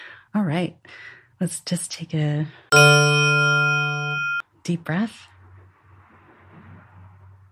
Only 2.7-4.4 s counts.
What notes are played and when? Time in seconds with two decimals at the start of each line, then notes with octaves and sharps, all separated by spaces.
2.72 D3 D5 F6 D#7